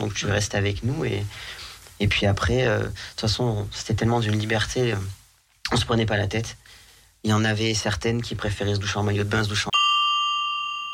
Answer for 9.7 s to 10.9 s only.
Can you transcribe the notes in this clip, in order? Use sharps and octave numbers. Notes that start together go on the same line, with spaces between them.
D6 F7 G7